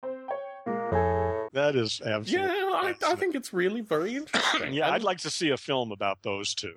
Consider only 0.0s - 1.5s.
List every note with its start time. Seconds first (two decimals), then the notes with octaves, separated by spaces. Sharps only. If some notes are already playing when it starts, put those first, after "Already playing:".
0.03 C4 C5
0.28 C#5 G5
0.66 A#2 G#3 A#3
0.92 F2 A2 G#4 A4 G#5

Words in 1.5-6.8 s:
That is absolutely. Yeah, I, I think it's really very interesting. Yeah, And- I'd like to see a film about those two.